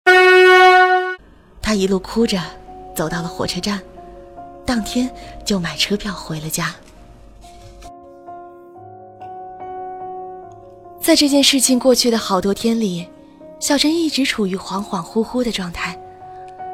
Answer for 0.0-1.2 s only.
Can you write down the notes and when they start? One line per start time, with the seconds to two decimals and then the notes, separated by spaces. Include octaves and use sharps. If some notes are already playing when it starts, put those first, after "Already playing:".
0.07 F#4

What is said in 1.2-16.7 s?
他一路哭着走到了火车站，当天就买车票回了家。在这件事情过去的好多天里。小陈一直处于恍恍惚惚的状态。